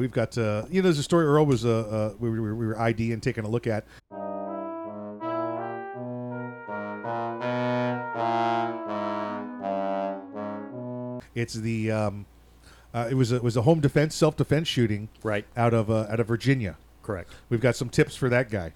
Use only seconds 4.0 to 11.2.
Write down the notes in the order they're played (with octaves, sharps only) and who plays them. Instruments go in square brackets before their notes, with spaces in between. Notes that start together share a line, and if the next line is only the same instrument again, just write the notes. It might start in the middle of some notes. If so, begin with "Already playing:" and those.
[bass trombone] G2 [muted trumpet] D#4
[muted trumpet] E4
[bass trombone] G#2
[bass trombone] A#2 [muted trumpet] E4
[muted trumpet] G4
[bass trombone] B2
[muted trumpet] A#4
[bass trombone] G#2 [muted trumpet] A#4
[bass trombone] A#2 [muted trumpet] B4
[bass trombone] B2 [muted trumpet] A#4
[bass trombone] A#2 [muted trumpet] E4
[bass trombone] G#2
[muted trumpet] B3
[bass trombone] G2 [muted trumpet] C#4
[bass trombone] G#2 [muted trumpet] C#4
[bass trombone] B2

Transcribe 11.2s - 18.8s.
It's the um, uh, it was a, it was a home defense self defense shooting right, out of uh, out of Virginia. correct. We've got some tips for that guy.